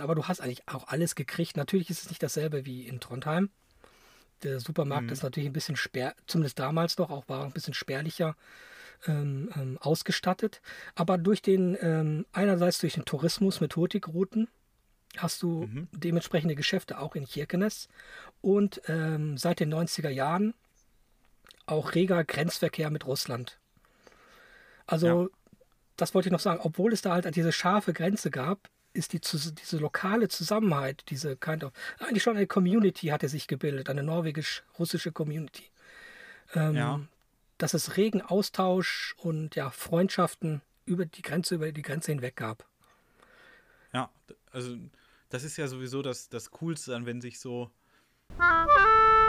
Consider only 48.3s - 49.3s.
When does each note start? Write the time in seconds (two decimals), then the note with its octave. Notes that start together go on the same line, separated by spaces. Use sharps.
48.41 F4
48.50 E4
48.67 D5
48.77 G4
48.85 A4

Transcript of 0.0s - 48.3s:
Aber du hast eigentlich auch alles gekriegt. Natürlich ist es nicht dasselbe wie in Trondheim. Der Supermarkt mhm. ist natürlich ein bisschen spär, zumindest damals doch, auch war ein bisschen spärlicher ähm, ähm, ausgestattet. Aber durch den, ähm, einerseits durch den Tourismus mit Hurtigruten hast du mhm. dementsprechende Geschäfte auch in Kirkenes und ähm, seit den 90er Jahren auch reger Grenzverkehr mit Russland. Also ja das wollte ich noch sagen, obwohl es da halt diese scharfe Grenze gab, ist die, diese lokale Zusammenhalt, diese kind of, eigentlich schon eine Community hatte sich gebildet, eine norwegisch-russische Community. Ähm, ja. dass es regen Austausch und ja, Freundschaften über die Grenze, über die Grenze hinweg gab. Ja, also das ist ja sowieso das, das Coolste dann, wenn sich so